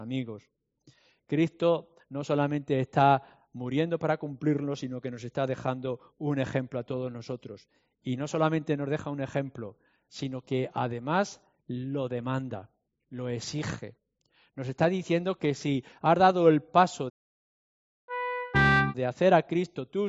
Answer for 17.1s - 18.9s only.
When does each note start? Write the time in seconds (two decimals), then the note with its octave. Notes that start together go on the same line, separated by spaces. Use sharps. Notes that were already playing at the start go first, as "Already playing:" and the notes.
18.10 B4
18.55 C#2 G4